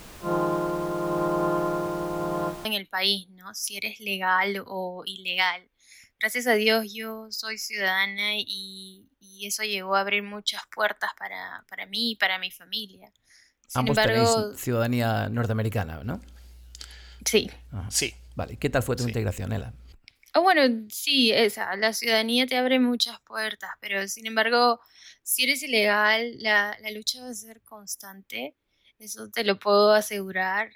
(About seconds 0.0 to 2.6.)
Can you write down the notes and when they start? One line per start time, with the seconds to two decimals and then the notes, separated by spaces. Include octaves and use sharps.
0.22 D#3 F3 G#3 F4